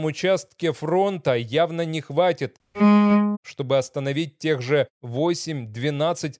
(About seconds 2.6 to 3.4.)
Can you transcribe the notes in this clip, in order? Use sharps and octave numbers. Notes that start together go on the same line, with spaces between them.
G#3